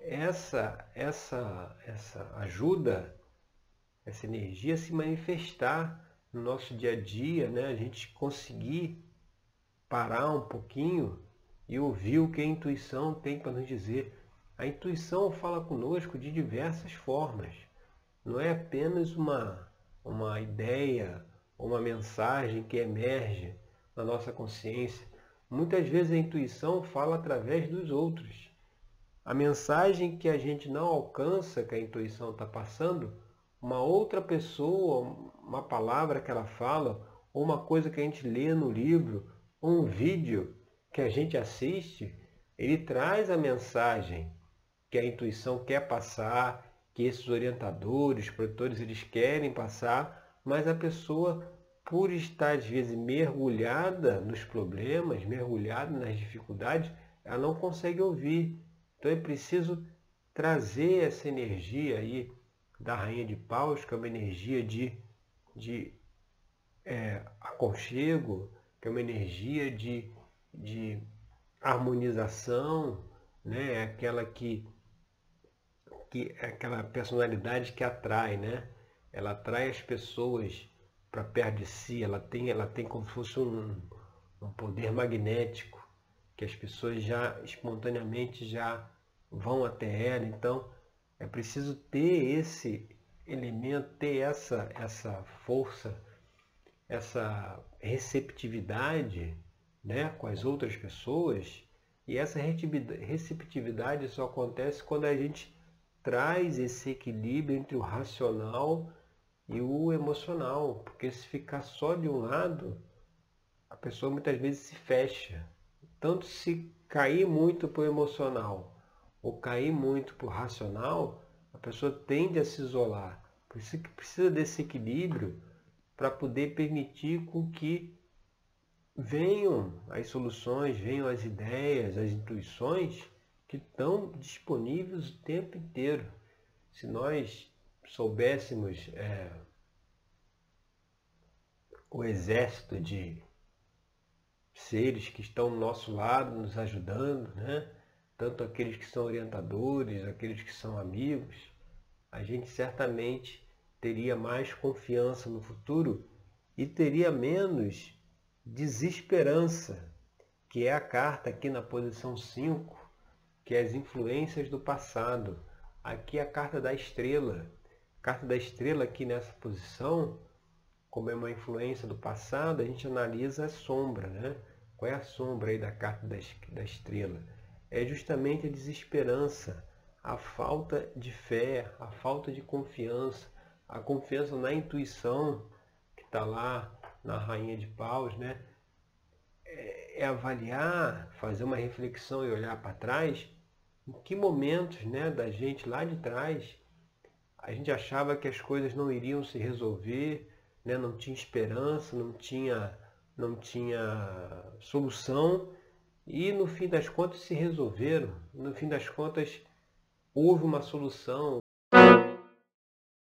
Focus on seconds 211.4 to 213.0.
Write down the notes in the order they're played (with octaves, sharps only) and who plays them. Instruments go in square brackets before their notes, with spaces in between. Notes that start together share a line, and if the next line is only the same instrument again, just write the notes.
[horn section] A#2 F#3 B3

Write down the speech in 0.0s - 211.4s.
é, essa, essa, essa ajuda, essa energia se manifestar no nosso dia a dia, né? a gente conseguir parar um pouquinho e ouvir o que a intuição tem para nos dizer. A intuição fala conosco de diversas formas. Não é apenas uma, uma ideia ou uma mensagem que emerge na nossa consciência. Muitas vezes a intuição fala através dos outros. A mensagem que a gente não alcança, que a intuição está passando, uma outra pessoa, uma palavra que ela fala, ou uma coisa que a gente lê no livro, ou um vídeo que a gente assiste, ele traz a mensagem que a intuição quer passar, que esses orientadores, protetores, eles querem passar, mas a pessoa, por estar às vezes mergulhada nos problemas, mergulhada nas dificuldades, ela não consegue ouvir. Então é preciso trazer essa energia aí da Rainha de Paus, que é uma energia de, de é, aconchego, que é uma energia de, de harmonização, né? é aquela que que é aquela personalidade que atrai, né? Ela atrai as pessoas para perto de si, ela tem, ela tem como se fosse um, um poder magnético, que as pessoas já espontaneamente já vão até ela. Então é preciso ter esse elemento, ter essa, essa força, essa receptividade né, com as outras pessoas. E essa receptividade só acontece quando a gente traz esse equilíbrio entre o racional e o emocional, porque se ficar só de um lado, a pessoa muitas vezes se fecha. Tanto se cair muito o emocional ou cair muito o racional, a pessoa tende a se isolar. Por isso que precisa desse equilíbrio para poder permitir com que venham as soluções, venham as ideias, as intuições que estão disponíveis o tempo inteiro. Se nós soubéssemos é, o exército de seres que estão do nosso lado, nos ajudando, né? tanto aqueles que são orientadores, aqueles que são amigos, a gente certamente teria mais confiança no futuro e teria menos desesperança, que é a carta aqui na posição 5, que é as influências do passado. Aqui é a carta da estrela. A carta da estrela aqui nessa posição, como é uma influência do passado, a gente analisa a sombra, né? Qual é a sombra aí da carta da estrela? É justamente a desesperança, a falta de fé, a falta de confiança, a confiança na intuição que está lá na Rainha de Paus, né? É, é avaliar, fazer uma reflexão e olhar para trás em que momentos né, da gente lá de trás a gente achava que as coisas não iriam se resolver, né, não tinha esperança, não tinha, não tinha solução e no fim das contas se resolveram. No fim das contas houve uma solução,